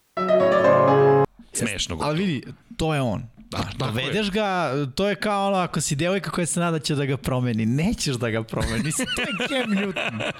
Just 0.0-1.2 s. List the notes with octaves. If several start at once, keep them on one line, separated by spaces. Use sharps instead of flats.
F#3 E5
D#5
A2 C#5
D5
C#3 C5
C#3 G#4